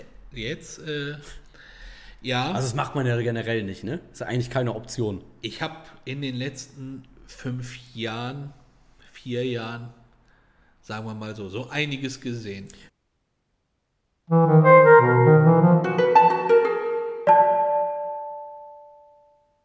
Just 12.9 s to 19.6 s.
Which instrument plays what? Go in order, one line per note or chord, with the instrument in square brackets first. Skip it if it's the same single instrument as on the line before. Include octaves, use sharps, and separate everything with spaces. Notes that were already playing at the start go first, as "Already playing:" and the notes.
[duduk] E3
D#3
C5
A#4
B2
D#3
E3
F3
[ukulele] F#4
B4
A5
F#4
A#4
G#4
[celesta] D5 A5